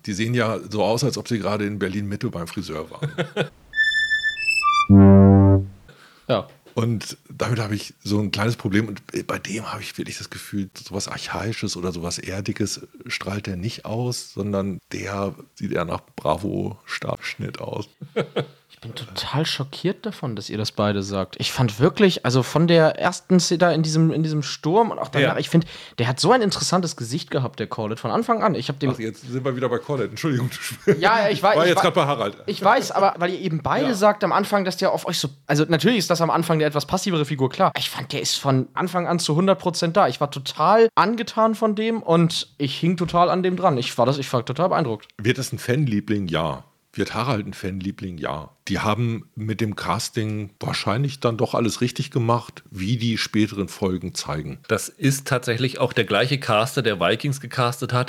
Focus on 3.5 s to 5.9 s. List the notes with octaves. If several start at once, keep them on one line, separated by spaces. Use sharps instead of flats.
A6
E7
D6
G2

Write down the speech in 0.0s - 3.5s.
Die sehen ja so aus, als ob sie gerade in Berlin-Mitte beim Friseur waren.